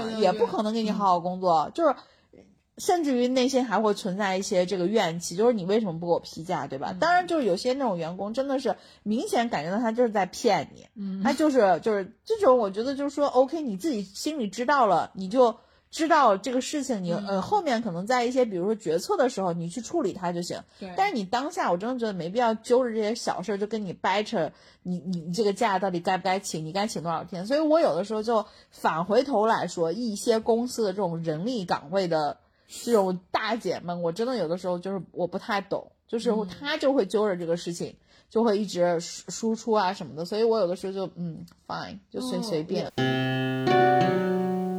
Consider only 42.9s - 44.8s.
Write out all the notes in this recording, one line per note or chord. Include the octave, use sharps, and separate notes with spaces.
C3
F#4 D5
F#3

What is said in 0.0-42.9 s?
对对对。也不可能给你好好工作，就是甚至于内心还会存在一些这个怨气，就是你为什么不给我批假，对吧？当然，就是有些那种员工真的是明显感觉到他就是在骗你，嗯，他就是就是这种，我觉得就是说，OK，你自己心里知道了，你就 知道这个事情，你呃后面可能在一些比如说决策的时候，你去处理它就行。对。但是你当下，我真的觉得没必要揪着这些小事儿就跟你掰扯，你你你这个假到底该不该请，你该请多少天？所以我有的时候就返回头来说，一些公司的这种人力岗位的。这种大姐们，我真的有的时候就是我不太懂，就是她就会揪着这个事情，就会一直输输出啊什么的，所以我有的时候就嗯，fine，就随随便。